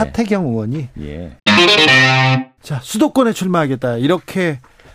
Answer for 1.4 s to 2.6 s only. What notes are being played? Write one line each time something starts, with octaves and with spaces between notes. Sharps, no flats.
G#2
F3
G#3
D#3
C3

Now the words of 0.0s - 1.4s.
하태경 의원이 예.